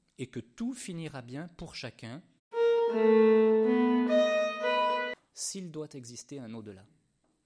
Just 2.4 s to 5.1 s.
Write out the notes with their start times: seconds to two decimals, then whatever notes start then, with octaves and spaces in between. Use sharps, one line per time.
2.53 A#4
2.90 A3
3.65 B3
4.08 D#5
4.62 B4